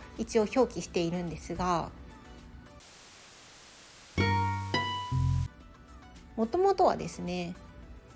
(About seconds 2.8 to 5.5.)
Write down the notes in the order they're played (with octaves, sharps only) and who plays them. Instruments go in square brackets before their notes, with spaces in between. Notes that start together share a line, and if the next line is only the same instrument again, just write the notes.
[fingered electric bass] G2 [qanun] A#4 C#6
[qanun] B5
[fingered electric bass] F1 C3